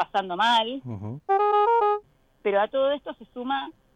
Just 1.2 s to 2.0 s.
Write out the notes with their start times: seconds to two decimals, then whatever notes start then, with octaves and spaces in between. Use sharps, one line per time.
1.29 G4
1.39 G#4
1.53 G#4
1.67 A#4
1.81 G#4